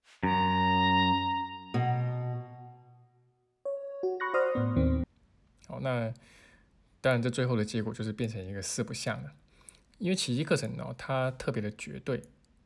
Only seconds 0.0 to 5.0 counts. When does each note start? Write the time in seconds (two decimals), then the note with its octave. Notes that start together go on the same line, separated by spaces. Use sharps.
0.23 F#2 A#5
1.74 B2
3.65 C#5
4.03 F#4
4.20 B5 C#6 F#6 A#6
4.34 F#4 C5 D5 C6 D#6 F6
4.55 A2 B3
4.76 D#2 D#3 C4